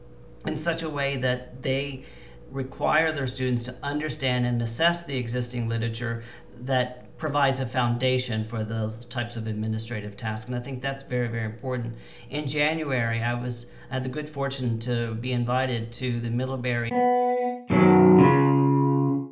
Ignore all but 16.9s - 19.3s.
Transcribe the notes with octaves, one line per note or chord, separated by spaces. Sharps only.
B3
F#2 B2 D#3 F#3
C#3 F4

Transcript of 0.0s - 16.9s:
in such a way that they require their students to understand and assess the existing literature that provides a foundation for those types of administrative tasks. And I think that's very, very important. In January, I was I had the good fortune to be invited to the Middlebury